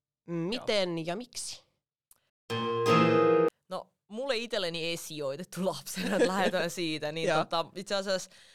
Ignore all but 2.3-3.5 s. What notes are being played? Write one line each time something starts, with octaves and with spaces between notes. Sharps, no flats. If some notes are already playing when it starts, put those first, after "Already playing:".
A#2
E3 F3 A#3 D#4 G#4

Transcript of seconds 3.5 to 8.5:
Mulle itselleni ei sijoitettu lapsena, että lähdetään siitä. Niin tota, itse asiassa